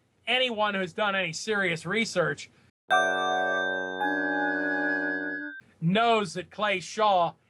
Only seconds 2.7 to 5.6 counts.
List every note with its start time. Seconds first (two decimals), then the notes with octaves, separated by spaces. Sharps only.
2.91 F#2 G#4 C#5 D5 E5 F#5 D6 G6
4.01 D4 G#5 F#6 G#6